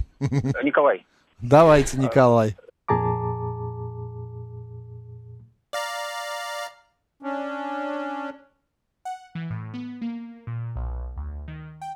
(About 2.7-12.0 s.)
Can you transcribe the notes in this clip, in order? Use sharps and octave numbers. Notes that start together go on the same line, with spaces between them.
F2 A#2 G#4 A5 A#5 D6
D5 F5 A#5
C#4 D4
F#5
E3
A2
B3
A#3
A#2
B1
D2
D#3
G5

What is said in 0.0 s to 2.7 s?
такая. Николай. Давайте, Николай.